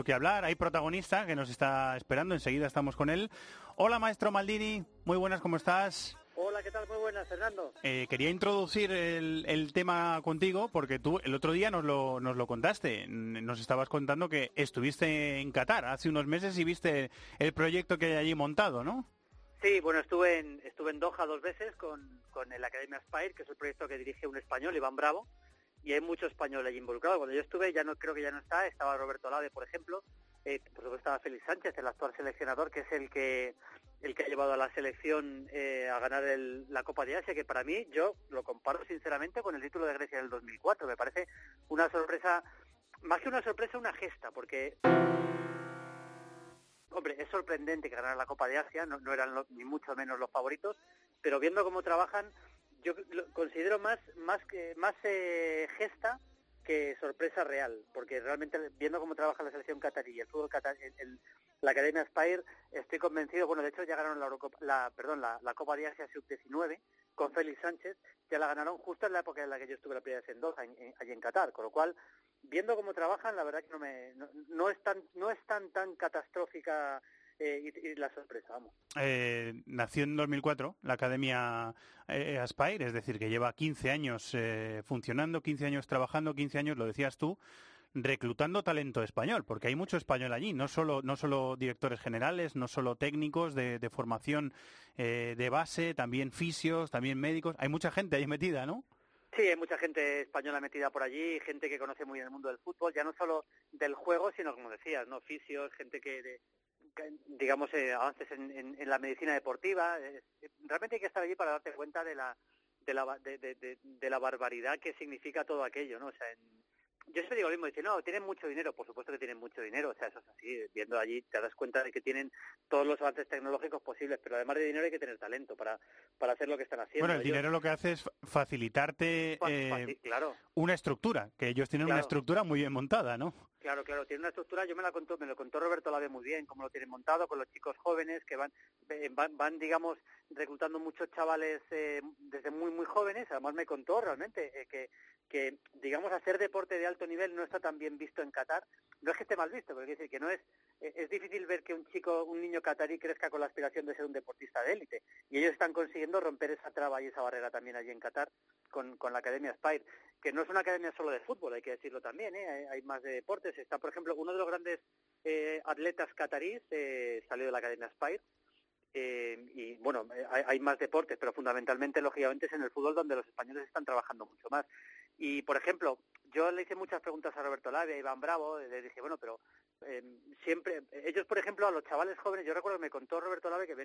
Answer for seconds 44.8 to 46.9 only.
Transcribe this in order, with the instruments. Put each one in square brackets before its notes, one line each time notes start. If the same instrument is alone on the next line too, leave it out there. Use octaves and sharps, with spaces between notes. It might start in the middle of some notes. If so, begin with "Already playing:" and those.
[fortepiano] C3 E3 F3 F#4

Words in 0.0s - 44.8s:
que hablar. Hay protagonista que nos está esperando. Enseguida estamos con él. Hola, maestro Maldini. Muy buenas, ¿cómo estás? Hola, ¿qué tal? Muy buenas, Fernando. Eh, quería introducir el, el tema contigo porque tú el otro día nos lo, nos lo contaste. Nos estabas contando que estuviste en Qatar hace unos meses y viste el proyecto que hay allí montado, ¿no? Sí, bueno, estuve en, estuve en Doha dos veces con, con el Academia Spire, que es el proyecto que dirige un español, Iván Bravo, y hay mucho español allí involucrado. Cuando yo estuve, ya no creo que ya no está, estaba Roberto Lade, por ejemplo, eh, por supuesto estaba Félix Sánchez, el actual seleccionador, que es el que el que ha llevado a la selección eh, a ganar el- la Copa de Asia, que para mí yo lo comparo sinceramente con el título de Grecia del 2004. Me parece una sorpresa más que una sorpresa, una gesta, porque,